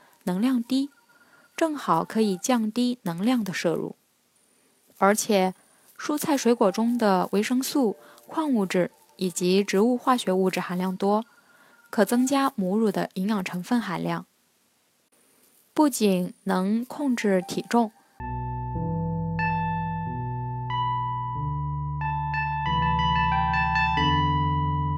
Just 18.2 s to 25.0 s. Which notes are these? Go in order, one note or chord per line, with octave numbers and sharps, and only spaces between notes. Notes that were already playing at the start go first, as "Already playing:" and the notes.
Already playing: B1 B2 A5
A1 G2 E3
A5
B1 B2
B5
D2 D3
A5
A5
D2 C3 E3 B5
A5
B5
A5
G5
A5
A5
E2 D3 B5